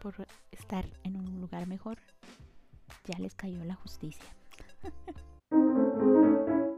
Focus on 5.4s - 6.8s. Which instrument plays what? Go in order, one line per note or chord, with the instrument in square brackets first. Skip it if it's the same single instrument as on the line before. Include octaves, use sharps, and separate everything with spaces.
[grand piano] C4 D#4
C4
A3 C#4
A3
G#3 C4
D#4
A3 C#4
C#4 E4